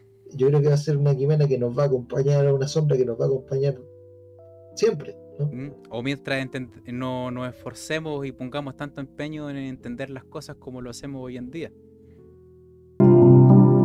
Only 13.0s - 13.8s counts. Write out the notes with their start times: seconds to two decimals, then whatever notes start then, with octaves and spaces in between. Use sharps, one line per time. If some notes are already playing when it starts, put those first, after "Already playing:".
Already playing: C3 G3 F4
13.22 C3
13.50 G3